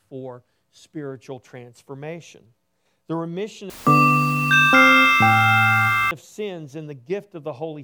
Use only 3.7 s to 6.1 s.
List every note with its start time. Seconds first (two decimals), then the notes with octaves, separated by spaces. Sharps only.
3.87 D3 B3 D6
4.51 G6 E7
4.73 C4 E6 F6 C7
5.20 A2 G5